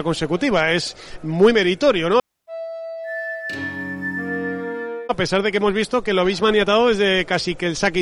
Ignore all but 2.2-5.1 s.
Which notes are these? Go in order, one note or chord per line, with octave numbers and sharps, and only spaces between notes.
E5
A6
F#2 C#3 D#4
A#3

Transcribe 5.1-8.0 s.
A pesar de que hemos visto que lo habéis maniatado desde casi que el saque